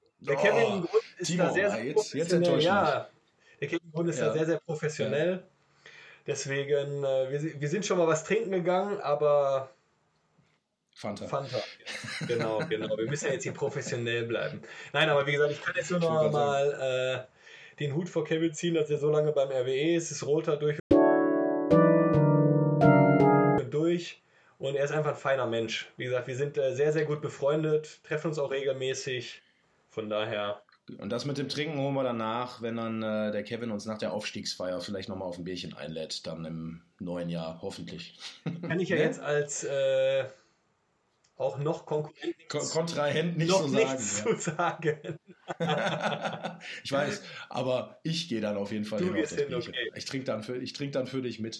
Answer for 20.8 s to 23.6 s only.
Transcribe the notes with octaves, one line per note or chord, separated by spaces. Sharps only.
D4 E4 F#4 A4 C#5
E3 F#3 D#4 B4 D5
D3 A#4
C#3 F#3 D4 A#4 E5 F5
G#4